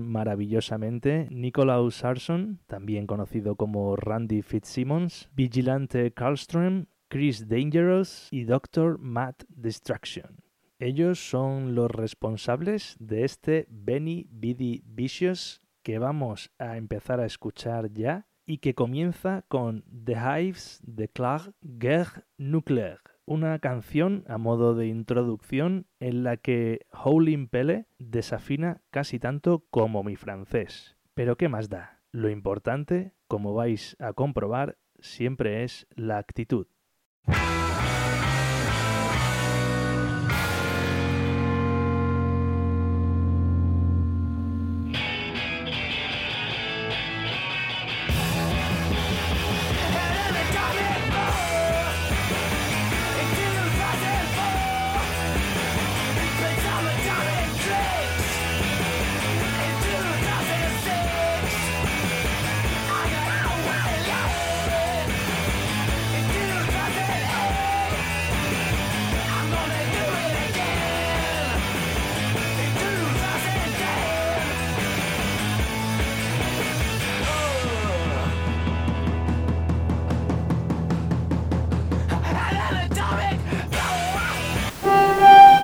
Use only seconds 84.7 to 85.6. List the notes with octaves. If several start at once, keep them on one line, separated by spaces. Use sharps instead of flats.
G4
G5